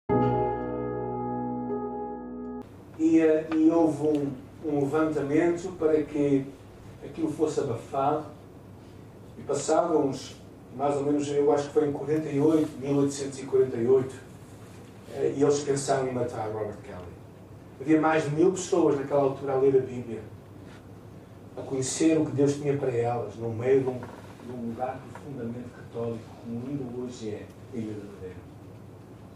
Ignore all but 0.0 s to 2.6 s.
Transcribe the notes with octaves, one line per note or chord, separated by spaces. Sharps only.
B1 B2 G#4
G#4